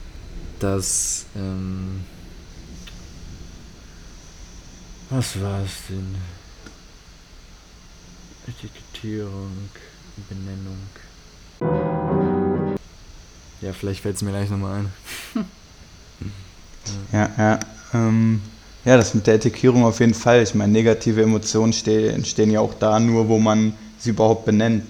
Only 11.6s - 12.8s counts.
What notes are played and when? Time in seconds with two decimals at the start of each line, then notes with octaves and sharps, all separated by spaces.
11.61 E1 D#2 D#3 B4
12.08 F#2 D#3 G3 B3
12.54 D#3 G3